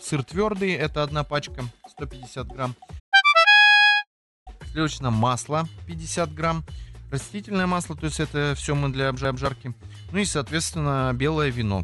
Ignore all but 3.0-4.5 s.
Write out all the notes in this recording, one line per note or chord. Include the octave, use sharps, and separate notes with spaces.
G5
D6
E5
G#5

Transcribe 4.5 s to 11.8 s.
Сливочное масло, 50 грамм. Растительное масло, то есть это все мы для обжа- обжарки. Ну и, соответственно, белое вино.